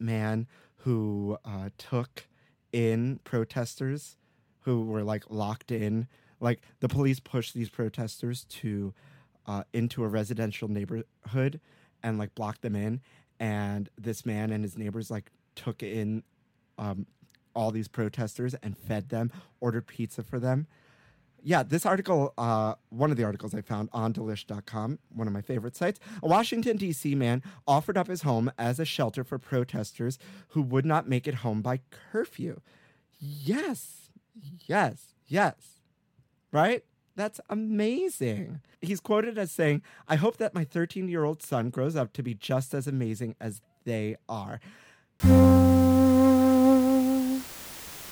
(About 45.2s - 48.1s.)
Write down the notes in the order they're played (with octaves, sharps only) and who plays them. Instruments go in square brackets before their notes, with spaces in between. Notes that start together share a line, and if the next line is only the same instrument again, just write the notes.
[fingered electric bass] F#2 [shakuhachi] C4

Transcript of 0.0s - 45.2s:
man who uh, took in protesters who were like locked in? Like the police pushed these protesters to uh, into a residential neighborhood and like blocked them in, and this man and his neighbors like took in um, all these protesters and fed them, ordered pizza for them. Yeah, this article, uh, one of the articles I found on delish.com, one of my favorite sites. A Washington, D.C. man offered up his home as a shelter for protesters who would not make it home by curfew. Yes, yes, yes. Right? That's amazing. He's quoted as saying, I hope that my 13 year old son grows up to be just as amazing as they are.